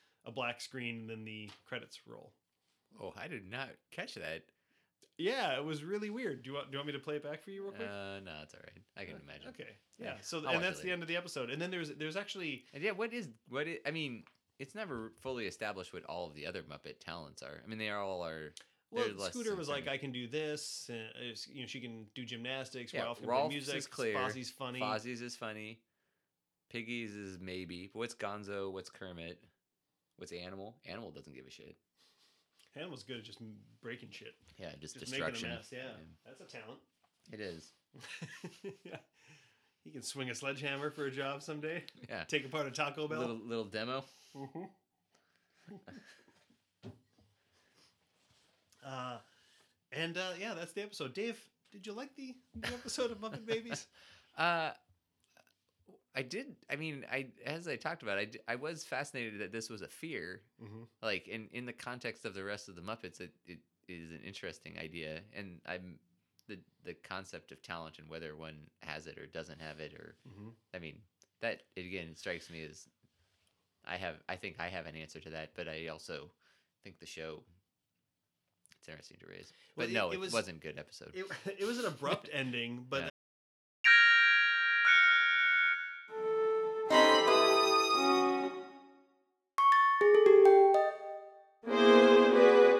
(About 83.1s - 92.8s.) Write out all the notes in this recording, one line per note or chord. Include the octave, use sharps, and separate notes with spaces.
F6 G6 G#6 A#6 D7 F7
F6 F#6 C#7
A4
C4 C#4 D#4 G4 A4 B5 C6
E4 B4 D#6
C#4 F#4
C#6
A6
G#4
A4
G4
G5
D#5
A#3 B3 D4 E4 G#4 C5
C4 F#4 G#4 B4 D5